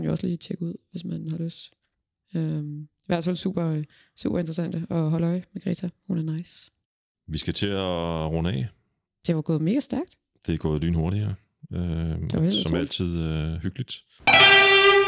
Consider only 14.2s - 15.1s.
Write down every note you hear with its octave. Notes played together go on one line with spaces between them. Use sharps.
G5
E5
G4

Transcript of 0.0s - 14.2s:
jo også lige tjekke ud, hvis man har lyst. Øhm, I hvert fald super, øh, super interessante at holde øje med Greta. Hun er nice. Vi skal til at runde af. Det var gået mega stærkt. Det er gået lynhurtigere. Øh, helt som utroligt. altid øh, hyggeligt.